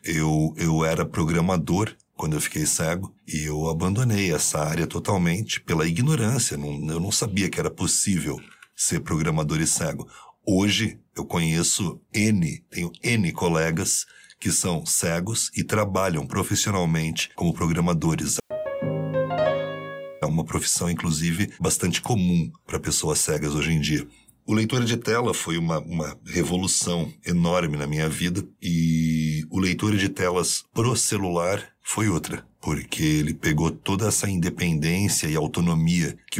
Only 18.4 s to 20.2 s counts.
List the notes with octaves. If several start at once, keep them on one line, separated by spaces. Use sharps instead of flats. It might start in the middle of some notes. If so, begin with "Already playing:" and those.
D#5
C#5
G#2 D#3 G3 C4 C#5
C5
F5
D#5
C#5